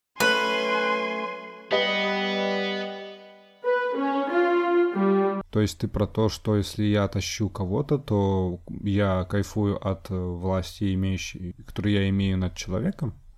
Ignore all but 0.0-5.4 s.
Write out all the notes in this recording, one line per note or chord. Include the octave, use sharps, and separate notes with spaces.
F#3 A3 C#4 B4 G#5 C6
G3 B3 G4 B4 D#5
B4
C#4
F4
G3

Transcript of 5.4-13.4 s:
То есть ты про то, что если я тащу кого-то, то я кайфую от э, власти, имеющей, которую я имею над человеком?